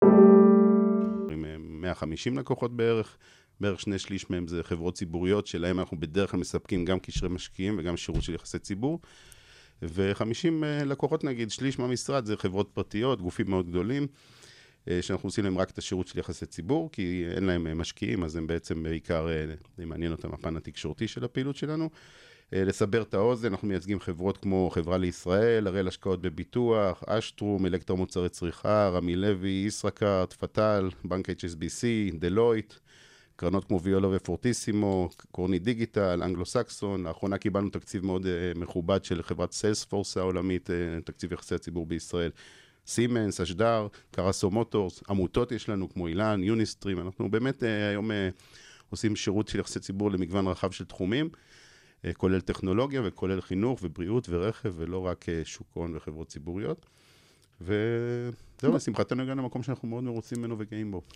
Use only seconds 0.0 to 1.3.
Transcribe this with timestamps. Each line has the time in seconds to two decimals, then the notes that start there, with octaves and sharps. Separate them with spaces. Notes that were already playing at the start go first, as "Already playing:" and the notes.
0.02 G3 A3